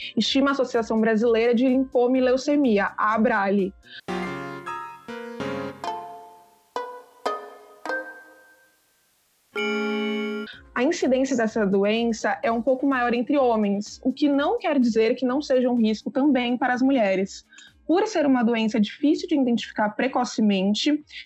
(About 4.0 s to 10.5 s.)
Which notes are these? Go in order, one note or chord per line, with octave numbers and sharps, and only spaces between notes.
B1 B2 F#3 F4 G4
C#3 F4 D6 C7
A#5 D#6 E6 G#6
A#3 B4
G2 C#3 G#3 C4 C#4
F4 A4
B4
G#4 D5 D#5
D#4 C5
A3 C#4 G#4 F6 C#7 D7 F#7